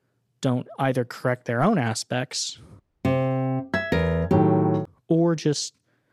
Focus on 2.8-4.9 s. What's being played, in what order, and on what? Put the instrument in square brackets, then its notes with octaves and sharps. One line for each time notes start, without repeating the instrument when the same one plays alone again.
[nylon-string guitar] C3
[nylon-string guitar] E5 [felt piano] G#6
[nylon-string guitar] E2 A#4
[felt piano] A2 D#3 F#3 [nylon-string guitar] G4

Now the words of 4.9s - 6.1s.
or just